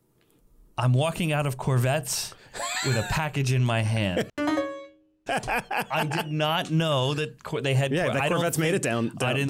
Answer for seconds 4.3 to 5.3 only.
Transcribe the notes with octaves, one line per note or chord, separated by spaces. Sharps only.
D4
D#4
C#5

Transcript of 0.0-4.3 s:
I'm walking out of Korvettes with a package in my hand.